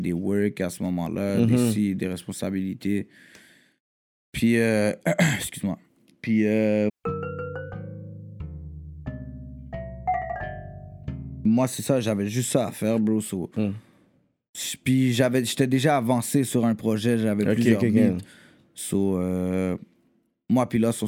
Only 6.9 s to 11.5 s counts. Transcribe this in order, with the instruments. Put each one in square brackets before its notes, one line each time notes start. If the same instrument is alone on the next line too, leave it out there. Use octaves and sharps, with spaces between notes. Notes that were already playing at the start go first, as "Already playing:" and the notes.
[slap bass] F#2 D3 F#3 B3 [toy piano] A#4
[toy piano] B4
B4
C5
[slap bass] G#2 D#3 F#3 [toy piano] C#5
[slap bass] D#2 D3 F3
[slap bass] C#2 B2 G3 C4 [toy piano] D#5
[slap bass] C2 A#2 F#3 [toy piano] E5
[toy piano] F#5
F5
E5
F5
D5
[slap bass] G1 F2 C3 [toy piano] D#5
[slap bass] D2 C3 F3 G#3